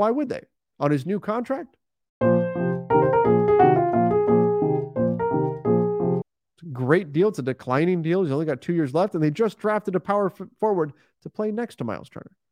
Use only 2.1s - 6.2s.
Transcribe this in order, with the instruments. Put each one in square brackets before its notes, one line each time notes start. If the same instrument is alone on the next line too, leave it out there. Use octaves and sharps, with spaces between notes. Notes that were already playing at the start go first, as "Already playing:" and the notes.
[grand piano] A#2 F3 C5
C3 F3
C3 A#4
D#3
C5
A#4
A#2 F3 G#4
G#4
C3 D#3 F#4
F4
A#2 F3 F4
G#4
A#2 F3 G#4
C3 D#3
A#2 F3 C5
A#4
C3 D#3
A#2 F3 G#4
C3 F3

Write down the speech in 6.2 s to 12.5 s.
It's a great deal. It's a declining deal. He's only got two years left, and they just drafted a power f- forward to play next to Miles Turner.